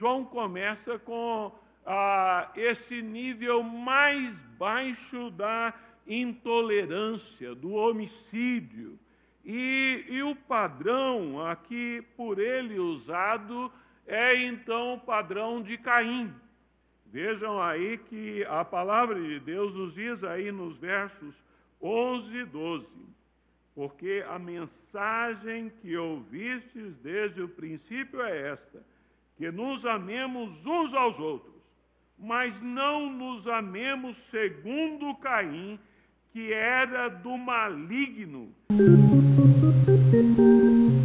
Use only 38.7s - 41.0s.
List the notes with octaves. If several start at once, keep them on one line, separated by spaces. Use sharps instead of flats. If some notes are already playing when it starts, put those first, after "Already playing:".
Already playing: G#3
G4
C#3 F4
C#3 C#4
C3 C#4
C3 D#4
C3 G4
A#3 A#4
A#3 G4
A#3
C3